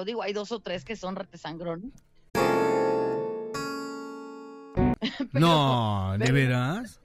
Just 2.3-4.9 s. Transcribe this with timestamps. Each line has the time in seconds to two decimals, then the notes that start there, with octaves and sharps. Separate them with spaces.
2.35 C2 F3 G#3 A#3 C#4 A4 G#5
3.55 C#4
4.77 G1 C2 F#3 B3 F#4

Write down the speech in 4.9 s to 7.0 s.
no, ¿de pero- veras?